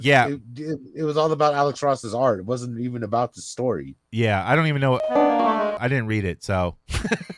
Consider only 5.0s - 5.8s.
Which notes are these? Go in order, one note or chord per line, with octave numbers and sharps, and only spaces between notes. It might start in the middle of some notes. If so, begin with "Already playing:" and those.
Already playing: D#5
B3
D4
A#3
F#4
A3
G#3